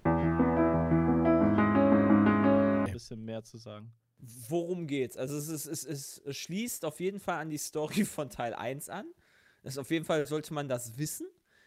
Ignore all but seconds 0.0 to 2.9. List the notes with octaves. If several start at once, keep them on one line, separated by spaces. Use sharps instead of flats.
E2
E3
B3
E4
E2
E3
B3
E4
G#2
G#3
C#4
G#2
G#2
G#3
C#4